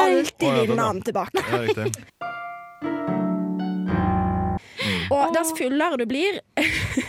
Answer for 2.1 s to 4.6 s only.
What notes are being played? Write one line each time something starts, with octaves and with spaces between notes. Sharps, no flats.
F5 D6
D4 E4 A#4
F#3 A3
F#5
G#1 E2 G5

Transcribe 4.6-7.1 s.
mm. Og dess fullere du blir,